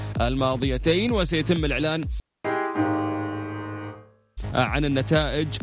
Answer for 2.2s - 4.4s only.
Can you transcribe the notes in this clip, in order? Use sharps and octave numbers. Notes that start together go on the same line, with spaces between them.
G#3 E4 G4 G#4
D1 G#1 G#2 G#3 A#3 G4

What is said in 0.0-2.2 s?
الماضيتين. وسيتم الإعلان